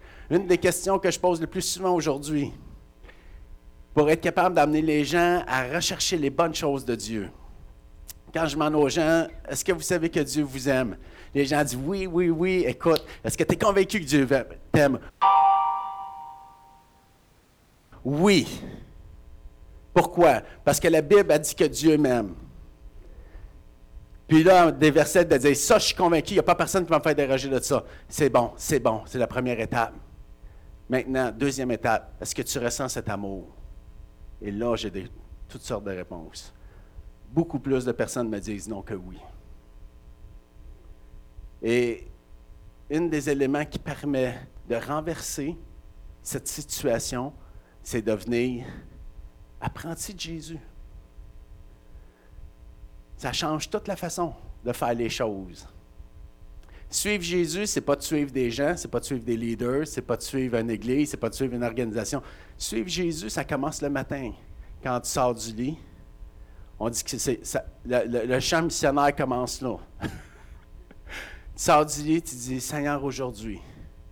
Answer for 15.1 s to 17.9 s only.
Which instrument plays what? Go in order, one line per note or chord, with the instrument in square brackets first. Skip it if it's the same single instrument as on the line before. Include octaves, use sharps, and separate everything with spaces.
[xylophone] G5 A#5 B5 D6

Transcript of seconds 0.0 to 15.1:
Une des questions que je pose le plus souvent aujourd'hui, pour être capable d'amener les gens à rechercher les bonnes choses de Dieu. Quand je demande aux gens, est-ce que vous savez que Dieu vous aime? Les gens disent oui, oui, oui. Écoute, est-ce que tu es convaincu que Dieu t'aime?